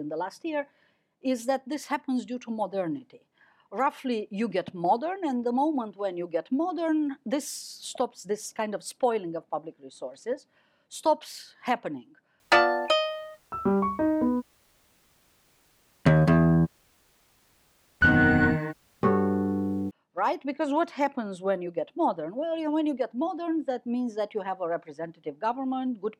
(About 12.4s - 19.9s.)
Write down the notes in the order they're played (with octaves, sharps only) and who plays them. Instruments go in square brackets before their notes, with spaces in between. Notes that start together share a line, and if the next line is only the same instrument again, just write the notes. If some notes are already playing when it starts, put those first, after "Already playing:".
[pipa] B3 F4 D5 A5
D#5
[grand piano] E6
G3
C#6
D#4
B3
[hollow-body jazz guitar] D#2
E2
[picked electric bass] E1 F#2 C4 [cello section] D#3 [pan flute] B3 [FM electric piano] F#6
[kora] G2 F#4 A4 C#5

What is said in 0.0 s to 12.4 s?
in the last year, is that this happens due to modernity. Roughly, you get modern, and the moment when you get modern, this stops this kind of spoiling of public resources, stops happening